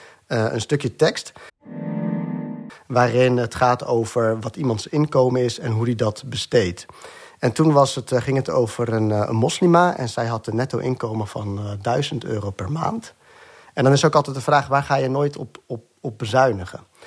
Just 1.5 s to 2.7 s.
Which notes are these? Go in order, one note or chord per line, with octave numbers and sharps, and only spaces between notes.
D#3 F3 G#3 A3 B3 D4